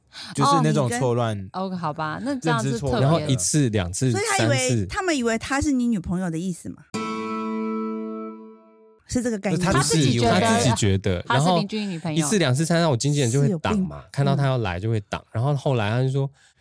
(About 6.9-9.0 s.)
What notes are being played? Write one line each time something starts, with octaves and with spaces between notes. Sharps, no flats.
A3 E4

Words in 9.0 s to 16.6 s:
是这个概念。他自己觉得他自己觉得，然后她是邻居女朋友，一次两次三次，我经纪人就会挡嘛，看到他要来就会挡。然后后来他就说